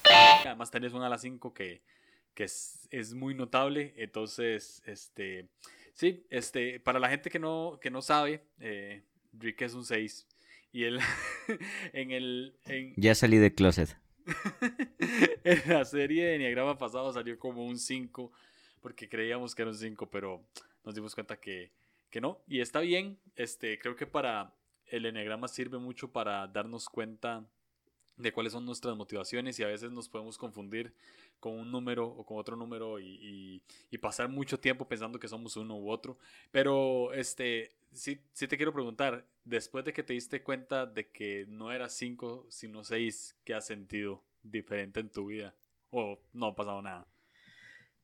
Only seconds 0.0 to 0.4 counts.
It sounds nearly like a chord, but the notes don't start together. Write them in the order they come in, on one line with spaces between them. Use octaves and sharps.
D5 F5 A5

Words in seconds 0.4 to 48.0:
Además tenés una a las 5 que, que es, es, muy notable. Entonces, este, Sí, este, para la gente que no, que no sabe, eh, Rick es un 6. Y él, en el... Ya salí de closet. en la serie de Enneagrama pasado salió como un 5, porque creíamos que era un 5, pero nos dimos cuenta que, que no. Y está bien, este, creo que para el Enneagrama sirve mucho para darnos cuenta de cuáles son nuestras motivaciones y a veces nos podemos confundir con un número o con otro número y, pasar mucho tiempo pensando que somos uno u otro. Pero este, sí, sí te quiero preguntar, después de que te diste cuenta de que no era 5 sino 6, ¿qué has sentido diferente en tu vida? ¿O no ha pasado nada?